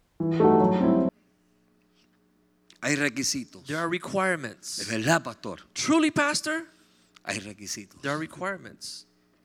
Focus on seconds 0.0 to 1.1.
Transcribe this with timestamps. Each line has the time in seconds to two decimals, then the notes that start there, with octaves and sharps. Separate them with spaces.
0.20 E3
0.40 A3 D#4 F#4
0.60 F#3
0.80 C4 E4